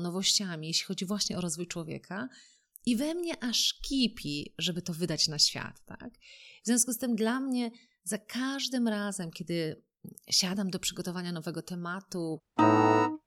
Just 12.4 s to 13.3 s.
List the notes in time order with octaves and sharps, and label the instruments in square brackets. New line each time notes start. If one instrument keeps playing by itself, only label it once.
[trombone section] A2 [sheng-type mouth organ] B3 A#5 E6 [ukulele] D#4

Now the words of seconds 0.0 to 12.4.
nowościami, jeśli chodzi właśnie o rozwój człowieka. I we mnie aż kipi, żeby to wydać na świat, tak? W związku z tym dla mnie za każdym razem, kiedy siadam do przygotowania nowego tematu,